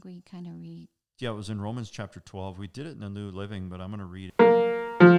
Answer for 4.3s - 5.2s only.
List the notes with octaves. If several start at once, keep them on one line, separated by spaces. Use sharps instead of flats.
A#3
F3